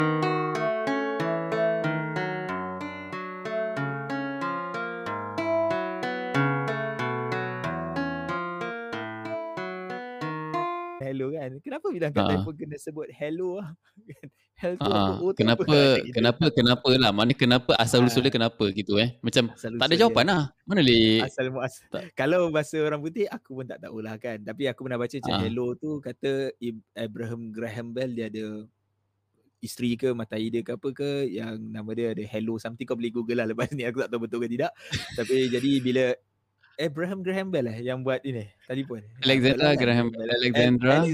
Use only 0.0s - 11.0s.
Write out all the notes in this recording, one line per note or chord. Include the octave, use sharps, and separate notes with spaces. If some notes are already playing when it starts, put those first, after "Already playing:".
Already playing: D#3 B3
F#4
A3
C#4
E3
A3
D#3
F#3
F#2
D4
F#3
A3
C#3
C#4
F3
A#3
G#2
E4
F#3
B3
C#3
A3
B2
F#3
E2
C#4
F3
A#3
A2
E4
F#3
B3
D#3
F4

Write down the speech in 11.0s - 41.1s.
Hello kan. Kenapa bila kat uh-huh. telefon kena sebut hello lah? Hello uh-huh. Kenapa, gitu. kenapa, kenapa lah. Mana kenapa asal usulnya kenapa gitu eh. Macam asal tak ada jawapan lah. Mana boleh. Asal muas. Kalau bahasa orang putih, aku pun tak tahulah kan. Tapi aku pernah baca macam uh-huh. hello tu kata Abraham Graham Bell dia ada isteri ke matai dia ke apa ke yang nama dia ada hello something kau boleh google lah lepas ni aku tak tahu betul ke tidak tapi jadi bila Abraham Graham Bell lah yang buat ini tadi pun Alexandra Graham Bell Alexandra